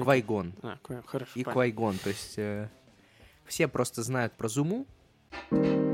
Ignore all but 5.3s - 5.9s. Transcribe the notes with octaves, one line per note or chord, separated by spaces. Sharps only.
D#3 G3 C4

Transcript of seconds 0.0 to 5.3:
Квайгон. А, хорошо. И понятно. Квайгон, то есть э, все просто знают про Зуму,